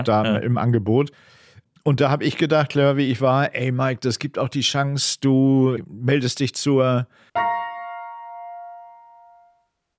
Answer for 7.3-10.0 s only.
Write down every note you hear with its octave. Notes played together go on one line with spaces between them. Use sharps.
F5 A#5 C#6 A#6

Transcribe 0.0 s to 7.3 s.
Klar, da ja. im Angebot. Und da habe ich gedacht, clever wie ich war, ey Mike, das gibt auch die Chance, du meldest dich zur